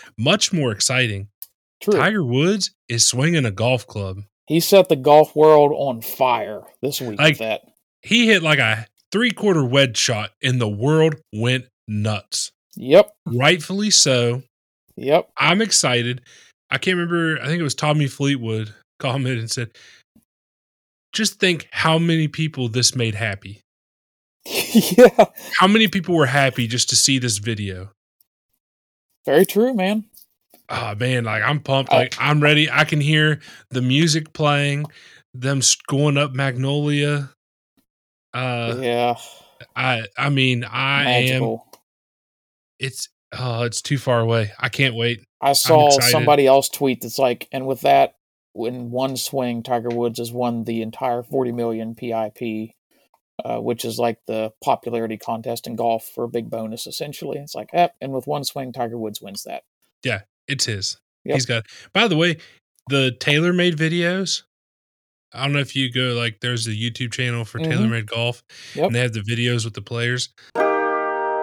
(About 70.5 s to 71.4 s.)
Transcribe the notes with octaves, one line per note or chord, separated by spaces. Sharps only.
A#3 D#4 G4